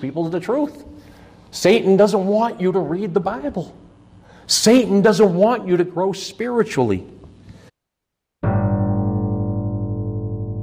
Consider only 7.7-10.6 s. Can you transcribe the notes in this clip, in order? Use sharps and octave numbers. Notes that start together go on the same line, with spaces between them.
G1 A2 G3